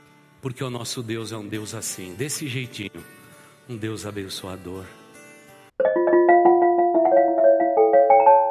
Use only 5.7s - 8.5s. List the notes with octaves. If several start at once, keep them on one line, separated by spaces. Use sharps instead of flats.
C5
D#5
F4
D#5
F4
F4 F5
F4 F#5
F4 F5
F4 F5
E4 E5
F#5
C#5
F5
E4
E5
C#5
E4 F5
A4 G5
C#5 F5
C#5 G5
A#5
C#5 A5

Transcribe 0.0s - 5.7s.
porque o nosso Deus é um Deus assim, desse jeitinho, um Deus abençoador.